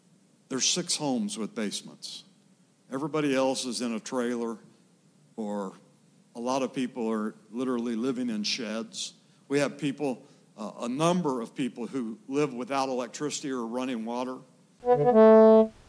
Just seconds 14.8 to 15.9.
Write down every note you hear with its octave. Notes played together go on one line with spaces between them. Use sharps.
B3
D3
B3
A3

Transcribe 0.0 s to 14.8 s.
there's six homes with basements. Everybody else is in a trailer, or a lot of people are literally living in sheds. We have people, uh, a number of people who live without electricity or running water.